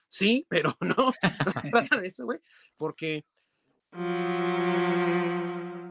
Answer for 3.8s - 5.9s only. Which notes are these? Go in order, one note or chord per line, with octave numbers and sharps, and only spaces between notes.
F3 F#3